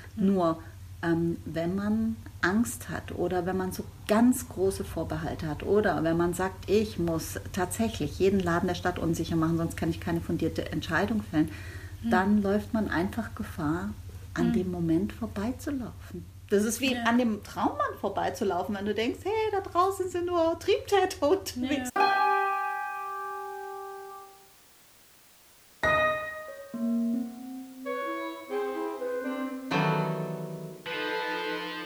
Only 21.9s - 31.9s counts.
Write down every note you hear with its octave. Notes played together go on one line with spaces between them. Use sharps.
G4 G5 G#5
D#5 A#6
C#5
A#3
C4
B4 C#5
E4
C4 G#4 C5
E4 G#4
B4 C5
C4 D4
D#3 E3 F#3 G3 B3 A4
F3 D#4 A4 B4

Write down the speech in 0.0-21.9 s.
Mhm. Nur ähm, wenn man Angst hat oder wenn man so ganz große Vorbehalte hat oder wenn man sagt, ich muss tatsächlich jeden Laden der Stadt unsicher machen, sonst kann ich keine fundierte Entscheidung fällen, Mhm. dann läuft man einfach Gefahr, an dem Moment vorbeizulaufen. Das ist wie Ja. an dem Traummann vorbeizulaufen, wenn du denkst, hey, da draußen sind nur Triebtäter unterwegs.